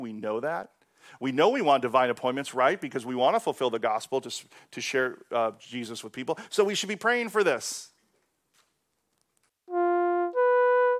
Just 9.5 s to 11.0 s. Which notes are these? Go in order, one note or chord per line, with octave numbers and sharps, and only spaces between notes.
F4
B4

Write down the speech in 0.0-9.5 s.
We know that. We know we want divine appointments, right? Because we want to fulfill the gospel to, to share uh, Jesus with people. So we should be praying for this.